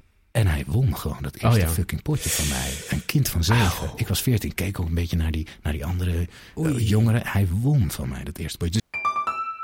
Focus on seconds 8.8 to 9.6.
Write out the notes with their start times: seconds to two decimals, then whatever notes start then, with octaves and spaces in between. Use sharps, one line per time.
8.94 D7
9.05 D6
9.16 D6
9.27 E6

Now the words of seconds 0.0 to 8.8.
En hij won gewoon dat eerste Oh ja. fucking potje van mij. Een kind van zeven. Ik was veertien. Keek ook een beetje naar die, naar die andere eh, jongeren. Hij won van mij dat eerste potje.